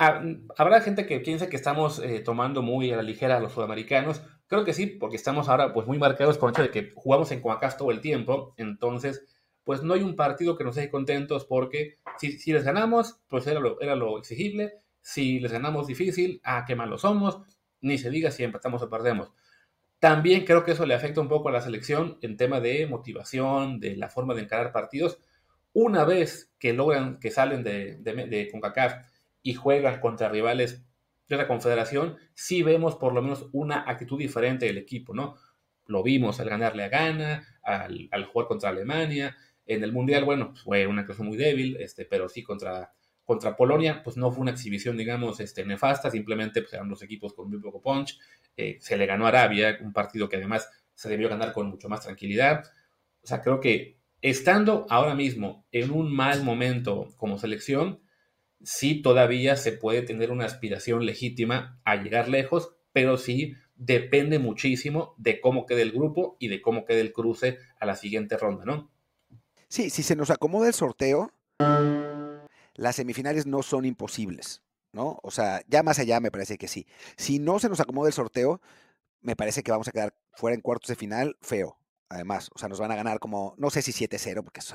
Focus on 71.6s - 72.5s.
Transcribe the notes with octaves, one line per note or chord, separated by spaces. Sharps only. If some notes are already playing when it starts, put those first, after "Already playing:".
Already playing: D3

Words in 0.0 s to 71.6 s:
habrá gente que piensa que estamos eh, tomando muy a la ligera a los sudamericanos. Creo que sí, porque estamos ahora pues muy marcados con el hecho de que jugamos en Coacas todo el tiempo, entonces pues no hay un partido que nos deje contentos porque si, si les ganamos, pues era lo, era lo exigible. Si les ganamos difícil, ah, qué malos somos. Ni se diga si empatamos o perdemos. También creo que eso le afecta un poco a la selección en tema de motivación, de la forma de encarar partidos. Una vez que logran, que salen de, de, CONCACAF y juegan contra rivales de otra confederación, sí vemos por lo menos una actitud diferente del equipo, ¿no? Lo vimos al ganarle a Ghana, al, al jugar contra Alemania, en el Mundial, bueno, fue una cosa muy débil, este, pero sí contra, contra Polonia, pues no fue una exhibición, digamos, este, nefasta, simplemente pues, eran los equipos con muy poco punch. Eh, se le ganó Arabia, un partido que además se debió ganar con mucho más tranquilidad. O sea, creo que estando ahora mismo en un mal momento como selección, sí todavía se puede tener una aspiración legítima a llegar lejos, pero sí depende muchísimo de cómo quede el grupo y de cómo quede el cruce a la siguiente ronda, ¿no? Sí, si se nos acomoda el sorteo,